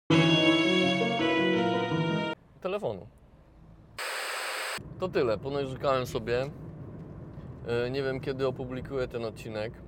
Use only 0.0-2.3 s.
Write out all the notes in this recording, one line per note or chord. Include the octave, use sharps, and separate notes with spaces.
E3 C#5
D#4
E4
F#3
C#3
A#3
E4 B4
F#3
A#2 A#4
B3
E3
G#3